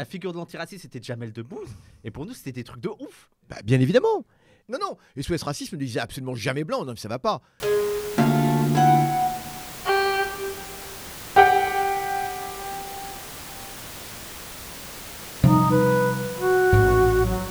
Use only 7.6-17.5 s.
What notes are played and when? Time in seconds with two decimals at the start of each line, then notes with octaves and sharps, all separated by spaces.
7.63 G#3
8.18 D2 A#2 A3 F5
8.75 E4 F#5 G5
9.86 G4
11.36 G4 F#5 G5
15.44 C3 F3 G3 D#4
15.72 B4
16.38 F#4
16.72 A1 G#2
17.25 F#3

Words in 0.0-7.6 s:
la figure de l'antiracisme, c'était Jamel Debbouze. Et pour nous, c'était des trucs de ouf. Bah, bien évidemment. Non, non. Et SOS Racisme ne disait absolument jamais blanc. Non, mais ça va pas.